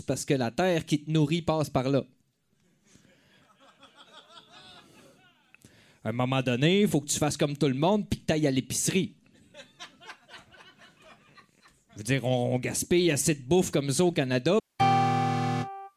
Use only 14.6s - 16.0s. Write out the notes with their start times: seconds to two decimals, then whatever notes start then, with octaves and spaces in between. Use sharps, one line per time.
14.80 A#2 D#3 B3 G4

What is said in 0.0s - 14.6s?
parce que la terre qui te nourrit passe par là. À un moment donné, il faut que tu fasses comme tout le monde puis que tu ailles à l'épicerie. Je veux dire, on, on gaspille assez de bouffe comme ça au Canada.